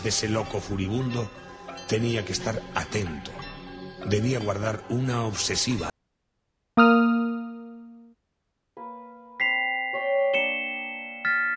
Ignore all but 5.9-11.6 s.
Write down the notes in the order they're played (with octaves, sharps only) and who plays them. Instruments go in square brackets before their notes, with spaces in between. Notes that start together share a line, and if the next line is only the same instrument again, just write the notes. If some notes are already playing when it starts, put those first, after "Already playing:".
[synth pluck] A#3 D#6 F6
[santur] A#3 B4
[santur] C4 [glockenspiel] B6 C7 F7
[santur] C#5 D5 G5
[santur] A#3 D4 D#6 [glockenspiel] C#7 E7 G7
[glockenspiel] F6 A6 B6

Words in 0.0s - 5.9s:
de ese loco furibundo, tenía que estar atento. Debía guardar una obsesiva